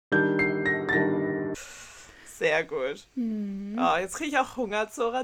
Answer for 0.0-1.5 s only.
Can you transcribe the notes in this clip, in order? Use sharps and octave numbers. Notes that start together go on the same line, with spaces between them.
D#3 G3 D4 G6
C7
A#6
A6
D#3 G3 D4 A#6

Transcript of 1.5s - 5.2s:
Sehr gut. Hm. Oh, jetzt kriege ich auch Hunger, Zora.